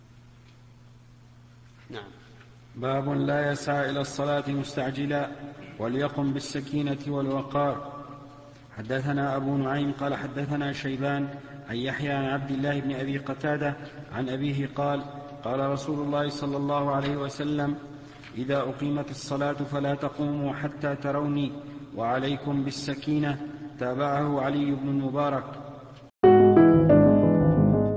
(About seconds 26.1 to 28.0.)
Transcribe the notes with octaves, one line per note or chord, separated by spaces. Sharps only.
G#2 F#4
G#3
E3 E4
G#1
G#2 D4
G#3
E3
G#1
G#2
G#3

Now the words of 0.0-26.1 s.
نعم. باب لا يسعى إلى الصلاة مستعجلا وليقم بالسكينة والوقار. حدثنا أبو نعيم قال حدثنا شيبان عن يحيى عن عبد الله بن أبي قتادة عن أبيه قال قال رسول الله صلى الله عليه وسلم إذا أقيمت الصلاة فلا تقوموا حتى تروني وعليكم بالسكينة. تابعه علي بن المبارك.